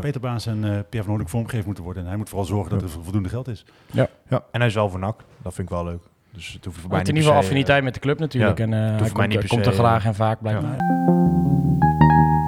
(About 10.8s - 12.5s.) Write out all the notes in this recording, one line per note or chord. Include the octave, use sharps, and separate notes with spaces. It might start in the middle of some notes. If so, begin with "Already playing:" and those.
Already playing: F3 G5
C4
F3
D#2
C#3
D#2
D#2 G#5
D#2 A#5
G#5
D#2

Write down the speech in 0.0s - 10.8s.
Peter Baas en eh, Pierre van Hoornik vormgegeven moeten worden. En hij moet vooral zorgen dat er voldoende geld is. Ja, en hij is wel voor NAC. Dat vind ik wel leuk. Dus het hoeft voor Hij mij in ieder geval affiniteit met de club natuurlijk. ja, en eh, hij komt, niet er graag eh, en vaak blijkbaar.